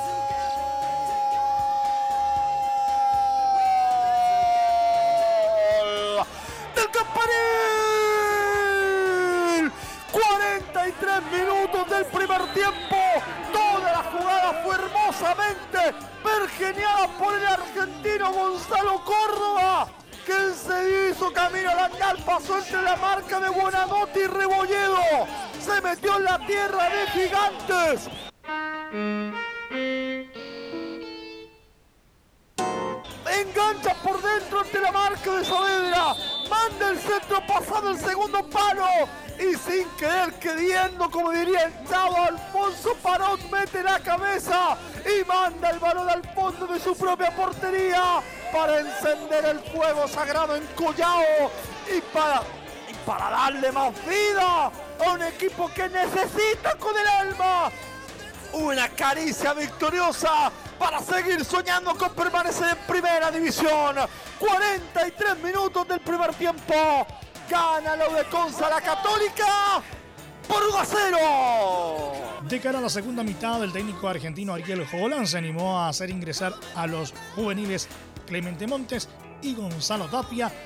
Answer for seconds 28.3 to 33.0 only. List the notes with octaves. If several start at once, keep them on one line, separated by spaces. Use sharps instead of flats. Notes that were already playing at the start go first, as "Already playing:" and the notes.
D#4
G#3
A#4
C4
A#3 C#4 A#4
E4
A4
D2 A#2 F#3 D#4 F#4 A4 A#4 C5